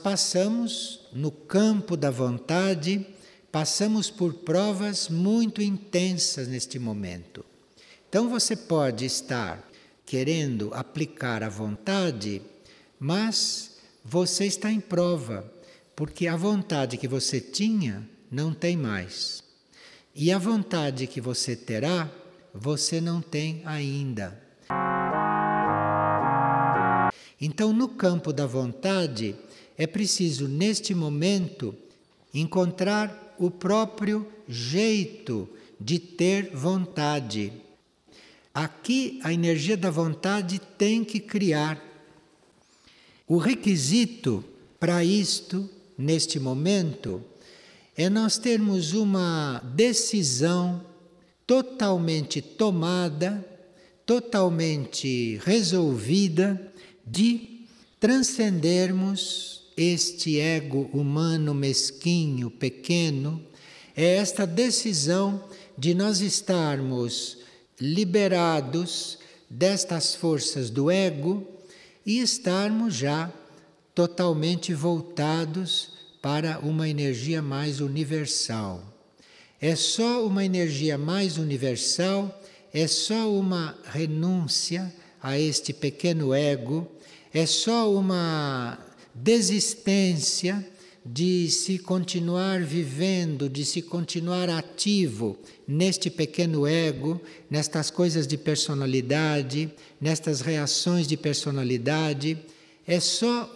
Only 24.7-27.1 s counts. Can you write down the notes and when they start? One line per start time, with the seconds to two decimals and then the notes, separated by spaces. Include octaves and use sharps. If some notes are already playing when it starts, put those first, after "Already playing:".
Already playing: C#3 F#3 C4 F#4
25.11 D#3 G#3 D#4 F#4
25.65 G#2 D#3 A#3 D#4
26.19 C3 D#3 A#3 C#4
26.74 A#2 F#3 C#4 F#4 A#4